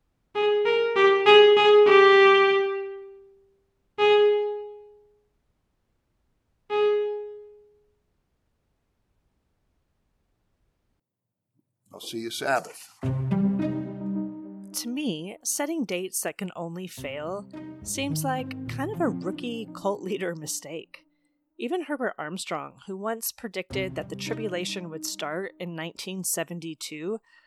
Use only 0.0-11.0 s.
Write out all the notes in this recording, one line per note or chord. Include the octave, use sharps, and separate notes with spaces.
G#4
A#4
G4
G#4
G#4
G4
G#4
G#4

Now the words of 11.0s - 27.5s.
I'll see you Sabbath. To me, setting dates that can only fail seems like kind of a rookie cult leader mistake. Even Herbert Armstrong, who once predicted that the tribulation would start in 1972,